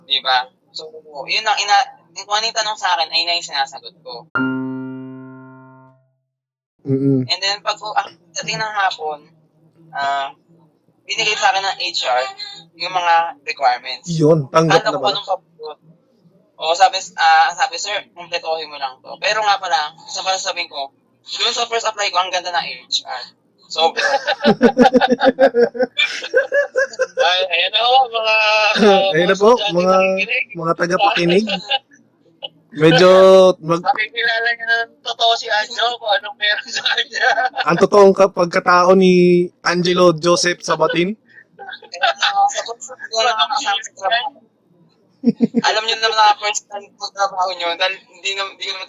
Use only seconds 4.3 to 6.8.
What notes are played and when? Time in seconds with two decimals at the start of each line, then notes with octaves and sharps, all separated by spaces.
4.35 C3 F6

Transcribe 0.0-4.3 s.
Di ba? So, yun ang ina, kung ano yung tanong sa akin, ay na yung sinasagot ko.